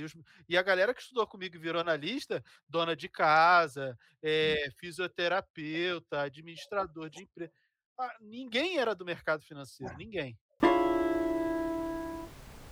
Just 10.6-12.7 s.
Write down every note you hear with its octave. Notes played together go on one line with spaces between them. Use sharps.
D4 E4 F4 G#4 C#5